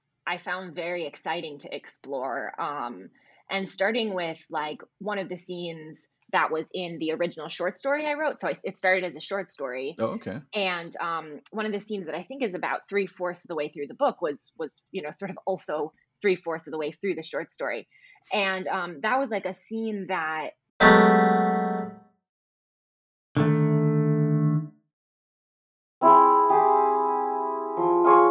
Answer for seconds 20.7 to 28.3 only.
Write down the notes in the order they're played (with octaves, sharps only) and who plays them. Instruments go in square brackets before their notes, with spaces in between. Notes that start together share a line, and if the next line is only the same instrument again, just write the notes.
[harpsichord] F#3 G#3 A3 B3 G4
[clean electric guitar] D3 D#3 A3
[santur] C4 E4 G#4
G4 G#4
F3
F4 G#4 C#5